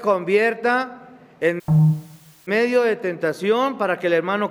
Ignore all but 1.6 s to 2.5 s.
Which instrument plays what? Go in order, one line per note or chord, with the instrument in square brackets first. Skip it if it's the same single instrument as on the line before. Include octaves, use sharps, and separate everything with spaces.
[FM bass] D#3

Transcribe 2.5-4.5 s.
medio de tentación para que el hermano